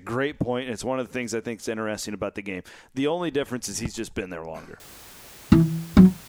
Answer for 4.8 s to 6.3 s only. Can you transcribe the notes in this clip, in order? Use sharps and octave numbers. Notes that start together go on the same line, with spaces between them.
E3
F#3